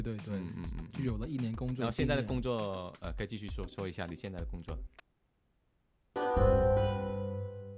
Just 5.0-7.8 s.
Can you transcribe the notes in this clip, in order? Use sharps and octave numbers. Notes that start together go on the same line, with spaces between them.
B3 D4 G4
G2 C4 F4
B4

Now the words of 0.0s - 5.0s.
对对对，嗯嗯嗯。就有了一年工作。然后现在的工作，呃，可以继续说说一下你现在的工作。